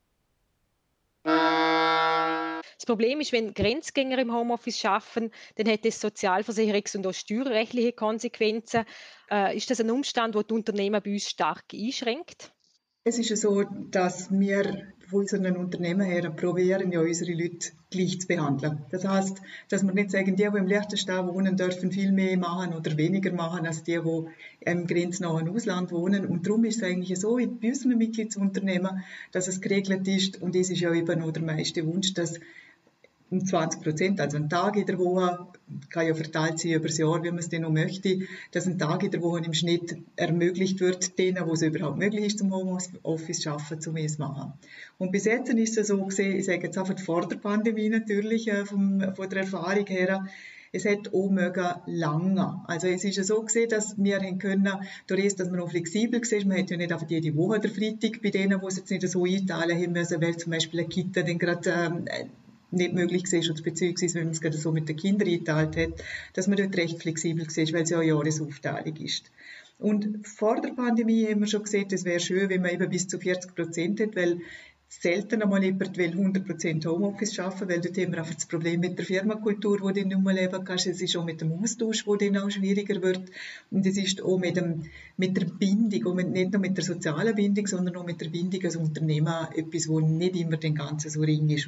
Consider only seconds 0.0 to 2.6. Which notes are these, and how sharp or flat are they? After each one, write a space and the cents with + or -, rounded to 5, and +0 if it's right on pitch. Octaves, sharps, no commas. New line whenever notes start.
E3 -35 F5 +0 E6 +40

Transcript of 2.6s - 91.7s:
Das Problem ist, wenn Grenzgänger im Homeoffice schaffen, dann hat das sozialversicherungs- und auch steuerrechtliche Konsequenzen. Äh, ist das ein Umstand, wo die Unternehmen bei uns stark einschränkt? Es ist ja so, dass wir von unseren Unternehmen her probieren, ja unsere Leute gleich zu behandeln. Das heißt, dass wir nicht sagen, die, die im Liechtenstein wohnen, dürfen viel mehr machen oder weniger machen als die, die im grenznahen Ausland wohnen. Und darum ist es eigentlich so, bei unseren Mitgliedsunternehmen, dass es geregelt ist, und das ist ja eben noch der meiste Wunsch, dass um 20 Prozent, also ein Tag in der Woche, kann ja verteilt sein über das Jahr, wie man es denn noch möchte, dass ein Tag in der Woche im Schnitt ermöglicht wird, denen, wo es überhaupt möglich ist, zum Homeoffice zu arbeiten, zu es machen. Und bis jetzt ist es so gesehen, ich sage jetzt einfach vor der Pandemie natürlich, äh, vom, von der Erfahrung her, es hat auch mögen lange. Also es ist ja so gesehen, dass wir haben können, durch dass man auch flexibel war, man hat ja nicht einfach jede Woche der Freitag bei denen, wo es jetzt nicht so einteilen haben müssen, weil zum Beispiel eine Kita dann gerade ähm, nicht möglich war, oder beziehungsweise wenn man es gerade so mit den Kindern eingeteilt hat, dass man dort recht flexibel war, weil es ja eine Jahresaufteilung ist. Und vor der Pandemie haben wir schon gesehen, es wäre schön, wenn man eben bis zu 40 Prozent hat, weil selten einmal jemand will 100% Homeoffice arbeiten, weil dort haben wir einfach das Problem mit der Firmenkultur, wo du nicht mehr leben kannst. Es ist auch mit dem Austausch, wo dann auch schwieriger wird. Und es ist auch mit, dem, mit der Bindung, und nicht nur mit der sozialen Bindung, sondern auch mit der Bindung als Unternehmer etwas, wo nicht immer den ganzen so ring ist.